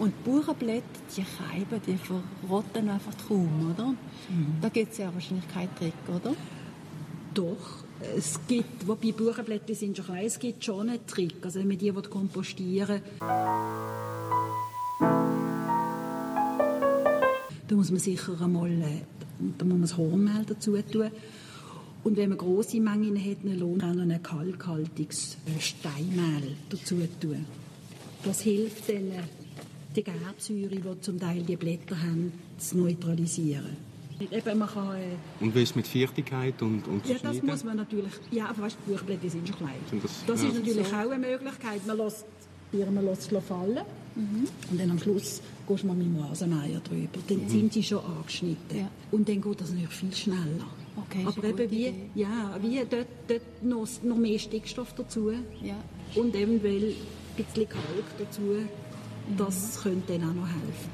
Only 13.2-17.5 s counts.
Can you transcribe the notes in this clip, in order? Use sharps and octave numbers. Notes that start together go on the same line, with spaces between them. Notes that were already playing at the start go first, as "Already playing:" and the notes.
Already playing: A2 E3
F#5
A#5
B5
C3 E3 A3
A#5
G#5
D5
C#5
D5
C5